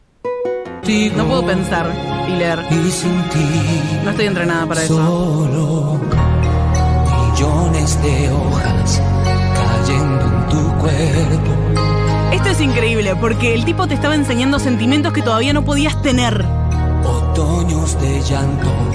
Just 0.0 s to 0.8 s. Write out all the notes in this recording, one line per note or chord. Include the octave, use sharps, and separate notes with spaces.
B4
F#4
F2